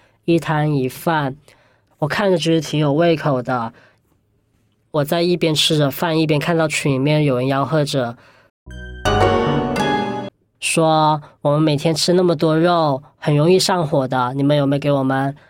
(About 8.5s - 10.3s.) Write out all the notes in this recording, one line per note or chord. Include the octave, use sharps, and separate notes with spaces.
B1 G6
G1 G#3 G4 C#5 D#5 F#5
E2 A3 A#3 F#4 A#4 C#5
D3 B3
B2 G3 G#3 D4 G#5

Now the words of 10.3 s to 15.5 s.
说我们每天吃那么多肉，很容易上火的。你们有没有给我们